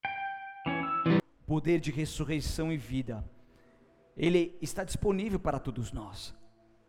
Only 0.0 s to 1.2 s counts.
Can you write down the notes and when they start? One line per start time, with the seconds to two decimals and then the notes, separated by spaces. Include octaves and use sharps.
0.05 G5
0.66 E3 C#4 C#5
0.83 E6
1.06 E3 G3 C4 B4 D5